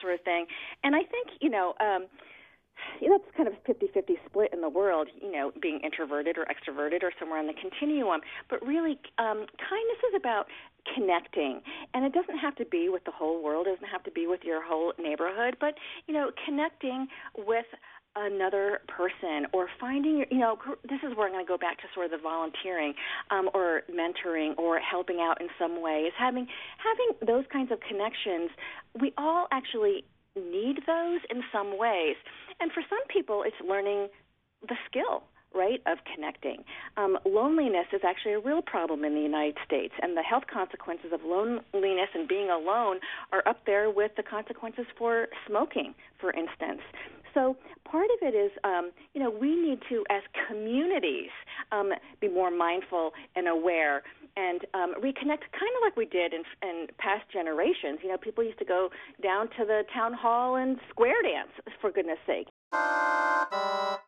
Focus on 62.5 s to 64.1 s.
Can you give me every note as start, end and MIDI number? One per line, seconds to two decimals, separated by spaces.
62.73 63.43 62
62.73 63.43 63
62.73 63.43 65
62.73 63.43 72
63.52 63.95 55
63.52 63.95 56
63.52 63.95 83
63.52 63.95 88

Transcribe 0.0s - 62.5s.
sort of thing, and I think you know. Um, yeah, that's kind of 50-50 split in the world, you know, being introverted or extroverted or somewhere on the continuum. But really, um, kindness is about connecting, and it doesn't have to be with the whole world. It doesn't have to be with your whole neighborhood, but you know, connecting with another person or finding your you know this is where i'm going to go back to sort of the volunteering um, or mentoring or helping out in some way is having having those kinds of connections we all actually need those in some ways and for some people it's learning the skill right, of connecting. Um, loneliness is actually a real problem in the United States, and the health consequences of loneliness and being alone are up there with the consequences for smoking, for instance. So part of it is, um, you know, we need to, as communities, um, be more mindful and aware and um, reconnect, kind of like we did in, in past generations. You know, people used to go down to the town hall and square dance, for goodness sake.